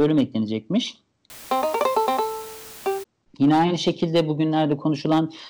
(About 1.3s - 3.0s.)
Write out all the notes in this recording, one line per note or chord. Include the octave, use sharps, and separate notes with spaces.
C4
D#4
A#4
D5
C5
A4
C4
A4
G4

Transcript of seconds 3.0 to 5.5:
Yine aynı şekilde bugünlerde konuşulan